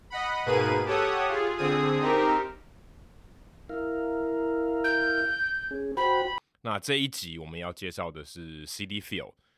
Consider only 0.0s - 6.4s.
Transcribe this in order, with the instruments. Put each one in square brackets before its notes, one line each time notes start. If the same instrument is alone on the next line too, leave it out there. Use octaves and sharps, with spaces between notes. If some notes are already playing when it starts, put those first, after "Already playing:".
[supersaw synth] D#5 F#5 B5
G#2 B2 A#3 G#4 B4 D#7
G4 A4 C#5 F#5 D#6
F4 G#4
D3 C4 G#4 D#6
C4 D#4 G4 A#4
[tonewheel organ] E4 A#4 F5
[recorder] G6
[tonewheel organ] C#4 G#4
[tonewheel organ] F#4 C5 G5 [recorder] B5